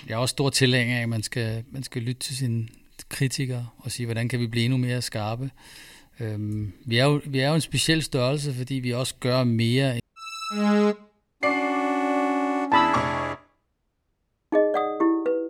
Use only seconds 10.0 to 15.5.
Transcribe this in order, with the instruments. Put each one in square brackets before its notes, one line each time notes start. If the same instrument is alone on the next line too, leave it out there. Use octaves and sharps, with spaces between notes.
[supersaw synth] E6
G#3
[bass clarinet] C#4 [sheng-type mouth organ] D4 F#4 [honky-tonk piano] D5 C7
[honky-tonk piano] E2 [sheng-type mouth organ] D4 E4 G#4 [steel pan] A5 B5 E6
[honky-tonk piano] F1 C#6
[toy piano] D#4 G#4 D#5
D5 F#5 D#6
E4 G4
B4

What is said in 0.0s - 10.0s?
jeg er også stor tilhænger af, at man skal, man skal lytte til sine kritikere og sige, hvordan kan vi blive endnu mere skarpe. Øhm, vi, er jo, vi er jo en speciel størrelse, fordi vi også gør mere,